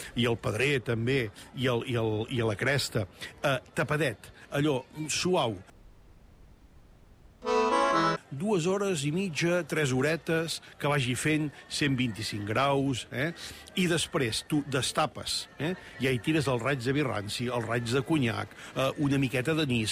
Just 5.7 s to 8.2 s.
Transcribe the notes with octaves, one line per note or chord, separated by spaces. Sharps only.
A3 B3 E5
C#4 E4 F4
E3 G#3 E6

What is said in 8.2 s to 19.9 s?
dues hores i mitja, tres horetes, que vagi fent 125 graus, eh? i després tu destapes, eh? i hi tires el raig de birranci, el raig de conyac, eh, una miqueta d'anís,